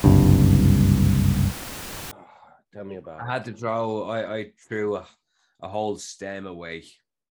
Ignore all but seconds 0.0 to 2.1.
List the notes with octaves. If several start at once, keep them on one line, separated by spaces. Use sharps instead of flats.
F#1 C2 G2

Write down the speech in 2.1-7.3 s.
Tell me about I it. had to throw. I, I threw a, a whole stem away